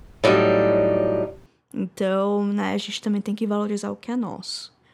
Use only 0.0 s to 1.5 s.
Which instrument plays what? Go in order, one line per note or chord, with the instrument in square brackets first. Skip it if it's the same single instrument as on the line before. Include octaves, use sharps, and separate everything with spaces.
[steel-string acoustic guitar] A2 F#3 G3 D4 D#4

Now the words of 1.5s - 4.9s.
Então, né, a gente também tem que valorizar o que é nosso.